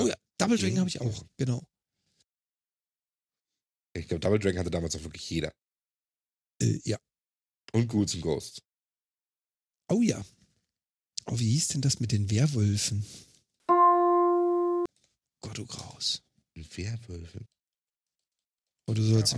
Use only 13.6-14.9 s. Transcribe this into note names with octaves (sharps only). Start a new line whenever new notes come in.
F4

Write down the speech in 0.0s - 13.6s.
Oh ja, Double Dragon habe ich auch, genau. Ich glaube, Double Dragon hatte damals auch wirklich jeder. Äh, ja. Und Ghouls and Ghosts. Oh ja. Oh, wie hieß denn das mit den Werwölfen?